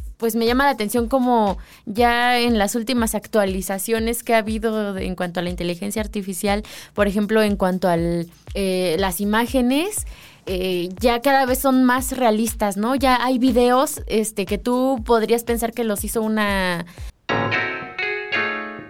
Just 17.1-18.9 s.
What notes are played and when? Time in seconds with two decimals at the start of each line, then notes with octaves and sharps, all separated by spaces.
17.29 A1 A#2 D3 C#4 A#5
17.52 C4 E4 F#4 A4 A#4 D#5
17.99 F#4 G#4
18.32 A3 D#4 F4 G#4 C#5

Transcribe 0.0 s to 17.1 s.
pues me llama la atención como ya en las últimas actualizaciones que ha habido en cuanto a la inteligencia artificial, por ejemplo, en cuanto a las imágenes, eh, ya cada vez son más realistas, ¿no? Ya hay videos este, que tú podrías pensar que los hizo una